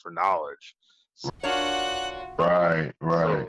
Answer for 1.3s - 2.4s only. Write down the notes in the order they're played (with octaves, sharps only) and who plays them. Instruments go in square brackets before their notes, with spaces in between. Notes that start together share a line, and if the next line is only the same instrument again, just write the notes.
[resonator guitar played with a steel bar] D4 A#4 C#5 [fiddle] F4 F#4 [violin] F#5 F#6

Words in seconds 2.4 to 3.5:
right, right.